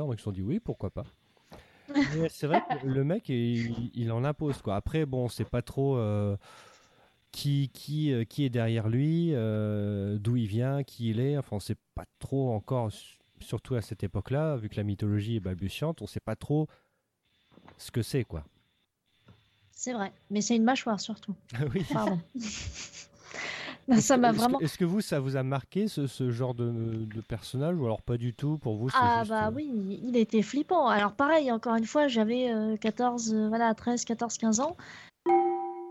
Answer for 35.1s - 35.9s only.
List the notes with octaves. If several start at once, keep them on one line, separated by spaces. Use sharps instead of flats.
F4 G5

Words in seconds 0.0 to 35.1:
Donc ils se sont dit oui, pourquoi pas. C'est vrai que le mec, il, il en impose quoi. Après, bon, c'est pas trop. euh, qui, qui, euh, qui est derrière lui, euh, d'où il vient, qui il est. Enfin, on sait pas trop encore, surtout à cette époque-là, vu que la mythologie est balbutiante, on sait pas trop ce que c'est, quoi. C'est vrai. Mais c'est une mâchoire surtout. oui. Pardon. Non, ça m'a Est-ce que- vous, ça vous a marqué ce, ce genre de, de personnage ou alors pas du tout pour vous Ah juste, bah euh, oui, il était flippant. Alors pareil, encore une fois, j'avais euh, 14, euh, voilà, 13, 14, 15 ans.